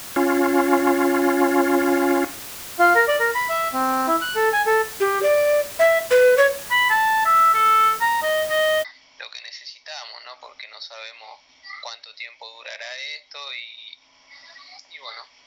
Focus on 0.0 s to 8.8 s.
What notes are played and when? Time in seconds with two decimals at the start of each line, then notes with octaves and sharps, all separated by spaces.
0.16 C#4 F4
2.79 F4
2.95 A#4
3.08 D5
3.20 A#4
3.35 B5
3.49 E5
3.73 C4
4.07 E4
4.21 F#6
4.36 A4
4.53 G#5
4.66 A4
5.00 G4
5.23 D5
5.79 E5
6.11 B4
6.38 C#5
6.71 B5
6.90 A5
7.25 E5
7.54 A4
8.01 A#5
8.22 D#5
8.50 D#5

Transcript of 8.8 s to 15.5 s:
lo que necesitamos, ¿no? Porque no sabemos cuánto tiempo durará esto y, y bueno,